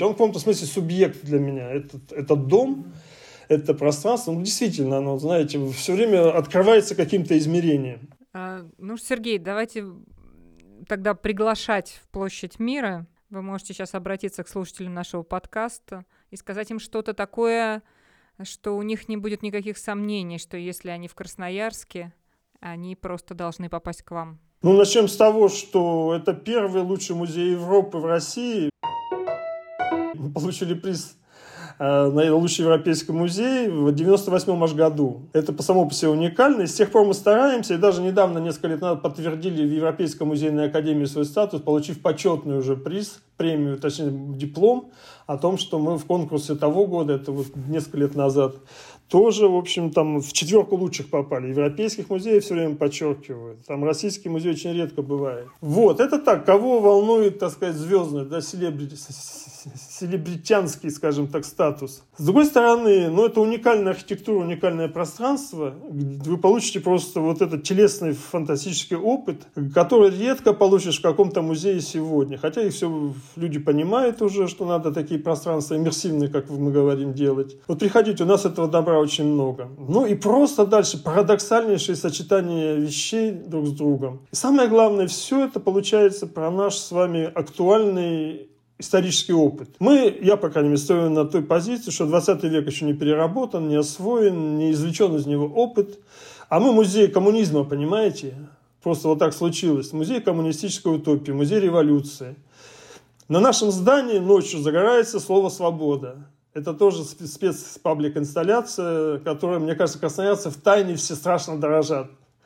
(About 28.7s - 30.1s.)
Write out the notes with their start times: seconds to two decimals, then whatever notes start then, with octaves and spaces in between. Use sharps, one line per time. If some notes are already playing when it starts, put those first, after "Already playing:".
28.83 A#5
29.11 F#4
29.27 E5
29.79 F#5
29.91 E4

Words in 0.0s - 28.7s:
Он в каком-то смысле субъект для меня. Этот, этот дом, это пространство, ну, действительно, оно, знаете, все время открывается каким-то измерением. А, ну, Сергей, давайте тогда приглашать в площадь мира. Вы можете сейчас обратиться к слушателям нашего подкаста и сказать им что-то такое, что у них не будет никаких сомнений, что если они в Красноярске, они просто должны попасть к вам. Ну, начнем с того, что это первый лучший музей Европы в России.